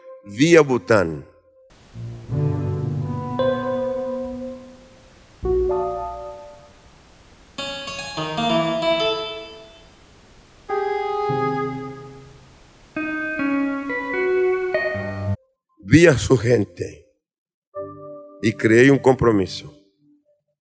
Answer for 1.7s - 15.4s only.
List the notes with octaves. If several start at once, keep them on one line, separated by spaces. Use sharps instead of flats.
A#1
G2 B2 D3
A#2
B3
C5
A#1 F#4
D5 F5 A5 D#6
C#4
C#5
G#5
D#3
A#3
E3
E4
A4
G4 G#4 G5
C3 D#3 C4
D#4
C#4
B4
F#4
D#5
G2